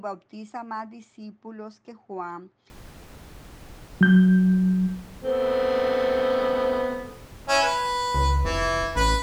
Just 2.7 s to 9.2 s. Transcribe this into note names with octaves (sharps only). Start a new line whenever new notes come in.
F#3 G6
A3 B3 C4
C#4 E4
B4
C#2
F1 E3
A1 B4 B5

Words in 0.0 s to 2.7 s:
bautiza más discípulos que Juan,